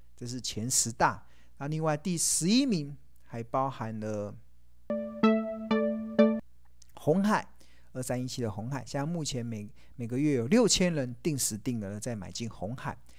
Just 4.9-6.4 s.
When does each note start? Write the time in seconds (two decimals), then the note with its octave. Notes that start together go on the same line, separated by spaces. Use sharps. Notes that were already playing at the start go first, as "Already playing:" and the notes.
Already playing: A3 D5
5.23 A3 E5
5.71 A3 D5
6.19 A3 D5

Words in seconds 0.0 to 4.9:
这是前十大。那另外第十一名还包含了。